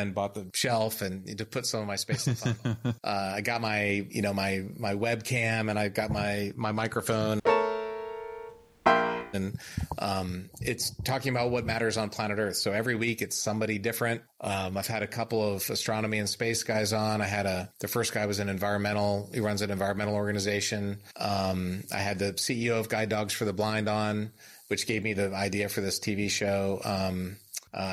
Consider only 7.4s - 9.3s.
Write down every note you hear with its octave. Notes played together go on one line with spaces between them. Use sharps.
A3 A#4 C#5 A5
A#1 A#3 E5 G5 C6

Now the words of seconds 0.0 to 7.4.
and bought the shelf and to put some of my space on. uh, I got my, you know, my my webcam and I got my my microphone